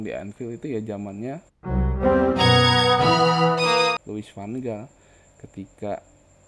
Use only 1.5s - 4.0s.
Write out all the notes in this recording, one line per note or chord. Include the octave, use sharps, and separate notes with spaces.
C2 F#3
E2 G3 C4 C5
F#2 B2 B4 F#5 A#5 D#6 G#6 C#7
E3 B5 F6
A#3 B4 D#6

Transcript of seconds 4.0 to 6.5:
Luis van Gaal ketika